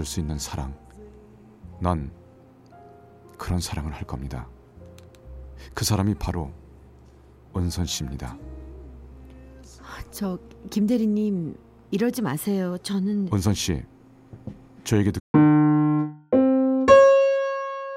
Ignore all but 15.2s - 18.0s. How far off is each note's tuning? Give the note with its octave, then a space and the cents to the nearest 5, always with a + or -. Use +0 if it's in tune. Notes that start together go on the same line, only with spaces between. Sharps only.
D3 +45
C4 +10
C#5 -30